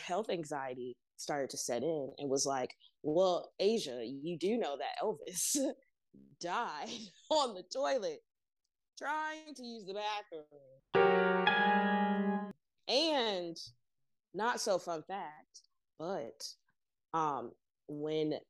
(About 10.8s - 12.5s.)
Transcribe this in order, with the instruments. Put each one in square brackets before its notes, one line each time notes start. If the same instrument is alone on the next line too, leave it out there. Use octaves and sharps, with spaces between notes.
[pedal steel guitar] F#3 C#5 [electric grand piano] G4 A#4
[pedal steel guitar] G3 G#3 G#5